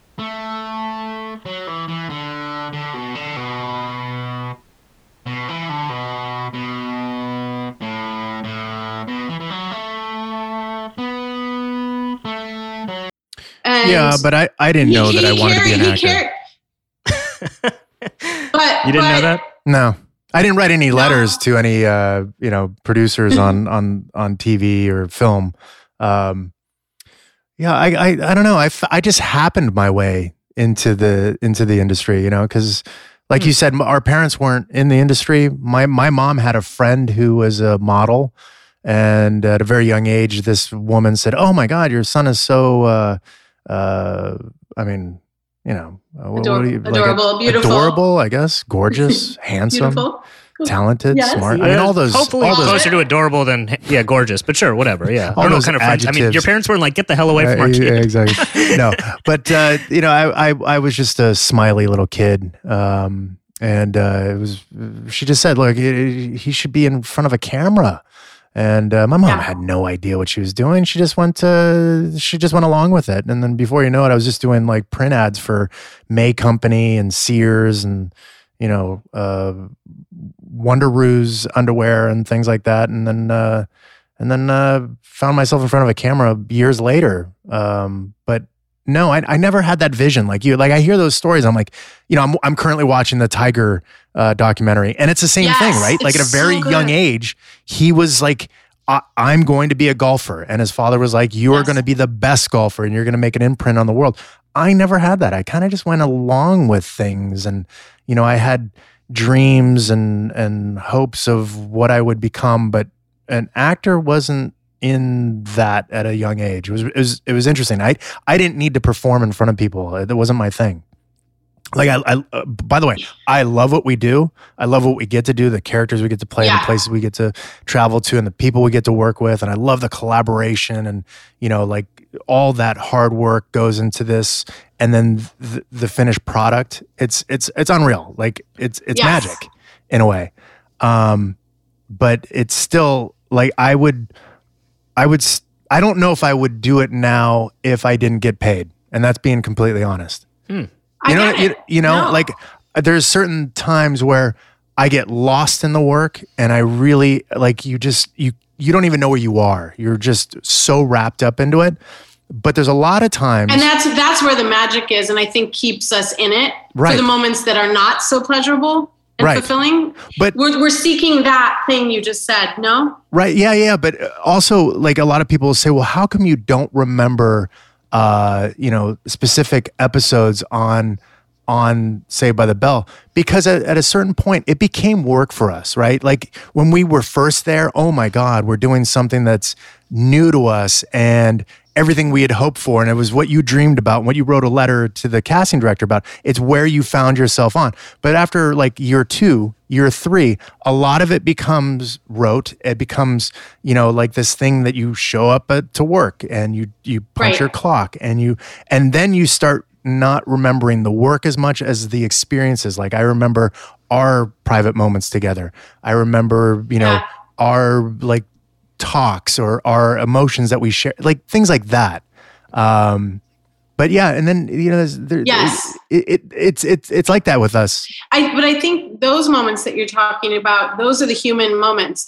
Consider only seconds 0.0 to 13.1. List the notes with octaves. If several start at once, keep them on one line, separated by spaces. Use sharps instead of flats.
A3
F#3
E3
E3
D3
D3
B2
D3
B2
B2
E3
D3
B2
B2
A2
A2
B2
E3
E3
F#3
A3
B3
A3
F#3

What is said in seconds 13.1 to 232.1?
And yeah, but I, I didn't know that I wanted to be an he actor. cared- But You didn't know that? No, I didn't write any No. letters to any uh, you know producers on on on TV or film. Um, yeah, I, I I don't know. I, f- I just happened my way into the into the industry, you know, because like you said, our parents weren't in the industry. My my mom had a friend who was a model, and at a very young age, this woman said, "Oh my God, your son is so." Uh, uh, I mean, you know, uh, what- what you- Ador- like a- adorable, beautiful. adorable, I guess, gorgeous, handsome, talented, Yes. smart. I mean, all those, Hopefully all those. closer to adorable than yeah, gorgeous. But sure, whatever. Yeah, All I don't know those kind of friends. I mean, your parents weren't like, "Get the hell away from Uh, our yeah, exactly. no, but uh, you know, I, I I was just a smiley little kid, um, and uh, it was. She just said, "Look, he he should be in front of a camera." And uh, my mom Yeah. had no idea what she was doing. She just went to, she just went along with it. And then before you know it, I was just doing like print ads for May Company and Sears and, you know, uh, Underoos underwear and things like that. And then, uh, and then uh, found myself in front of a camera years later. Um, but no, I, I never had that vision like you. Like I hear those stories, I'm like, you know, I'm I'm currently watching the Tiger uh, documentary, and it's the same thing, right? Like at a very so young age, he was like. I- I'm going to be a golfer. And his father was like, You are Yes. going to be the best golfer and you're going to make an imprint on the world. I never had that. I kind of just went along with things. And, you know, I had dreams and, and hopes of what I would become, but an actor wasn't in that at a young age. It was, it was, it was interesting. I, I didn't need to perform in front of people. That wasn't my thing. Like I, I uh, by the way, I love what we do. I love what we get to do, the characters we get to play, and Yeah. the places we get to travel to, and the people we get to work with. And I love the collaboration, and you know, like all that hard work goes into this, and then the, the finished product. It's it's it's unreal. Like it's it's Yes. magic in a way. Um, but it's still like I would, I would, s- I don't know if I would do it now if I didn't get paid, and that's being completely honest. I You know, get you, it. you know, No. like uh, there's certain times where I get lost in the work, and I really like you. Just you, you don't even know where you are. You're just so wrapped up into it. But there's a lot of times, and that's that's where the magic is, and I think keeps us in it Right. for the moments that are not so pleasurable and Right. fulfilling. but We're we're seeking that thing you just said. No, Right. Yeah. Yeah. But uh, also, like a lot of people say, well, how come you don't remember, uh, you know, specific episodes on, on Saved by the Bell? Because at, at a certain point, it became work for us, right? Like when we were first there, oh my God, we're doing something that's new to us and everything we had hoped for. And it was what you dreamed about, and what you wrote a letter to the casting director about. It's where you found yourself on. But after like year two, year three, a lot of it becomes rote. It becomes, you know, like this thing that you show up at, to work and you you punch Right. your clock and you and then you start not remembering the work as much as the experiences. Like I remember our private moments together. I remember, you know, Yeah. our like talks or our emotions that we share, like things like that. Um, but yeah, and then you know, there's, there, Yes. it, it, it's it's it's like that with us. I but I think those moments that you're talking about, those are the human moments.